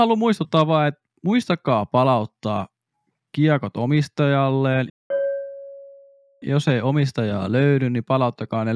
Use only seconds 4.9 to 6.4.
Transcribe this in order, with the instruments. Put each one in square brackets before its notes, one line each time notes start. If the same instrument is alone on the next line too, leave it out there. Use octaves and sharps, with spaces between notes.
[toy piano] C#5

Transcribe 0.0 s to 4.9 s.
haluan muistuttaa vaan, että muistakaa palauttaa kiekot omistajalleen.